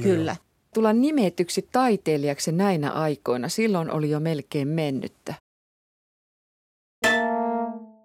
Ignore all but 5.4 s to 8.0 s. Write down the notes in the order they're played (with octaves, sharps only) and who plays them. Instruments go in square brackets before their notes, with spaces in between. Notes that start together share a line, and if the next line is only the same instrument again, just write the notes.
[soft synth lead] A3 [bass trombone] A#3 [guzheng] E5 A5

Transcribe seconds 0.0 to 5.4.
kyllä tulla nimetyksi taiteilijaksi näinä aikoina, silloin oli jo melkein mennyttä.